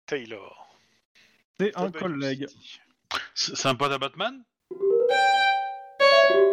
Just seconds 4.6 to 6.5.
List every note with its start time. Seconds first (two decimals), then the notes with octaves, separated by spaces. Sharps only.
4.71 F#4
4.81 G4
4.90 A#4
5.00 B4
5.10 C#5 G5
6.00 C#5 D5
6.12 E5
6.24 C#5
6.30 F#4
6.34 G4